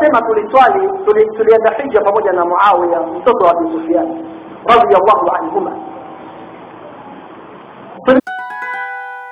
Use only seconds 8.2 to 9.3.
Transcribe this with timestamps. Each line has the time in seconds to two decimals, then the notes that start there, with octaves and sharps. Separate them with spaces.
8.27 F#5
8.38 B5
8.50 G#5
8.62 B4
8.73 G5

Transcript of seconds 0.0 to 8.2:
سيما تولي سوالي تولي تولي دحيجة فوجنا معاوية مصطفى أبي سفيان رضي الله عنهما. تولي